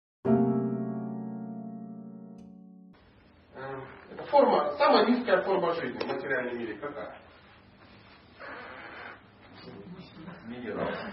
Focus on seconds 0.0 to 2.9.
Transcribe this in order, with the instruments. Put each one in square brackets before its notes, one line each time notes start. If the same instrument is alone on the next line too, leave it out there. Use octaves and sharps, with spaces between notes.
[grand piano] C3 A#3 E5 [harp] F#3 A3 C#4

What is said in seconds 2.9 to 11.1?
это форма, самая низкая форма жизни в материальном мире какая? Минерал.